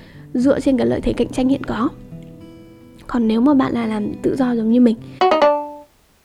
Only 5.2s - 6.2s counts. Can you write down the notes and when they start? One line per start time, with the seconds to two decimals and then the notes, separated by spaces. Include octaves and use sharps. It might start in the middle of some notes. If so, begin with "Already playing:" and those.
5.21 F#4
5.31 D#4
5.42 D4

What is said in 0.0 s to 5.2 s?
dựa trên cái lợi thế cạnh tranh hiện có. Còn nếu mà bạn là làm tự do giống như mình